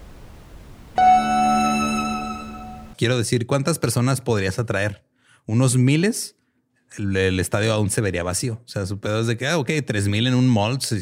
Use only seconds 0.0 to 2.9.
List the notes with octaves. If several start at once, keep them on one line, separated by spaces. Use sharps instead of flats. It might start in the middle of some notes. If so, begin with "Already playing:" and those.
D2 F#5 E6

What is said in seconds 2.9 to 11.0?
Quiero decir, ¿cuántas personas podrías atraer? ¿Unos miles? El, el estadio aún se vería vacío. O sea, su pedo es de que, ah, ok, 3 mil en un mall se,